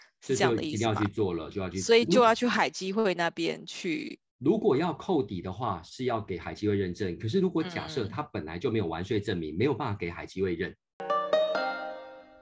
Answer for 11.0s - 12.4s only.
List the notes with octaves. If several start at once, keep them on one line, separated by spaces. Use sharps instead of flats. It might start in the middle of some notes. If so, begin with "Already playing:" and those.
Already playing: D#3 F#3
D5
D#5
C4 D#4 F5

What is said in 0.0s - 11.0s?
是这样的意思，一定要去做了，就要去，所以就要去海基会那边去。如果要扣抵的话，是要给海基会认证。可是如果假设他本来就没有完税证明，嗯、没有办法给海基会认。